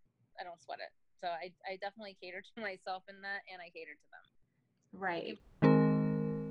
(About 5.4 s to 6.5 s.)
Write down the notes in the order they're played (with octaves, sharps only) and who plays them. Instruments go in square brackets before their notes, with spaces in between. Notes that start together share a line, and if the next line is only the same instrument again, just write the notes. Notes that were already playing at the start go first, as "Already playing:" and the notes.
[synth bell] D#3 G#3 C4 A#4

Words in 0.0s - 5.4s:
I don't sweat it. So I I definitely cater to myself in that, and I cater to them. Right.